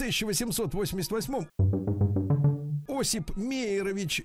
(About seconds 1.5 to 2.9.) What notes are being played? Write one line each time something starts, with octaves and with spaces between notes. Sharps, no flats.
G2
G2
G#2
G#2
G2
D3
D3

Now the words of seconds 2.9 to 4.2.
Осип Мейерович